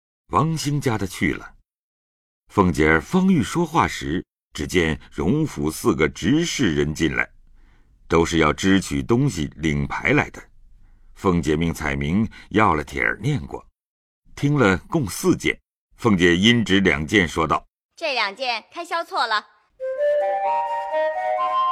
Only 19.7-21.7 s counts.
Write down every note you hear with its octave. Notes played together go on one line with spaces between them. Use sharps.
C5
D5
G5
A#5
A#5
D#5
F#5
C6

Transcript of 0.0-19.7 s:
王兴家的去了。凤姐儿方欲说话时，只见荣府四个执事人进来，都是要支取东西、领牌来的。凤姐命彩明要了帖儿念过，听了共四件。凤姐因指两件，说道：“这两件开销错了，